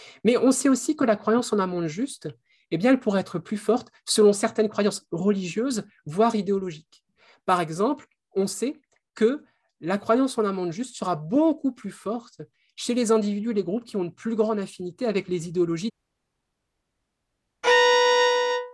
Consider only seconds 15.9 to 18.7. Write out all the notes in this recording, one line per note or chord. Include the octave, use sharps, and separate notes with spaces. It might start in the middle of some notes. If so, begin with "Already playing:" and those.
B4 A#5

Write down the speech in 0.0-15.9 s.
Mais on sait aussi que la croyance en un monde juste, eh bien, elle pourrait être plus forte selon certaines croyances religieuses, voire idéologiques. Par exemple, on sait que la croyance en un monde juste sera beaucoup plus forte chez les individus et les groupes qui ont une plus grande affinité avec les idéologies